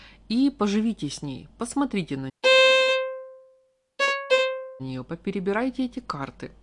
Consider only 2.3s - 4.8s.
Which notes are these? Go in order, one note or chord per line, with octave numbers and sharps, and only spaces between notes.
C5
C#5
C5